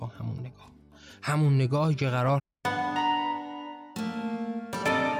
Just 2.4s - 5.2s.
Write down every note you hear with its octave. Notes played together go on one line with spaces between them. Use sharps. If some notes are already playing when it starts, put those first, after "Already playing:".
B3 D4 F#5
A#5 B5
A3 A#3
G3 A4 D5
C3 D4 A4 A#4 D5 D#5